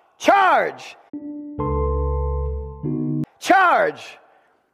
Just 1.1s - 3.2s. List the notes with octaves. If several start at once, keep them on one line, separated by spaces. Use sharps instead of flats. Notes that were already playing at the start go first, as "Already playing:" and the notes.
D4
C#2 C#3 A4 B4 A5 C6
D3 B3 D#4 F#4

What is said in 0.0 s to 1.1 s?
Charge!